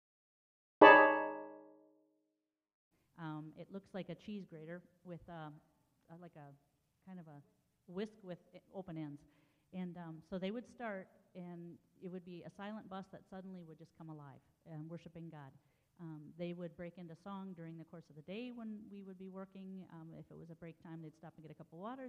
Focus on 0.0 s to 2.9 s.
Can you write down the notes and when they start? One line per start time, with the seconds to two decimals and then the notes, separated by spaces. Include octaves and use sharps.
0.81 D#4 G#4 C#5 D5 A5 B5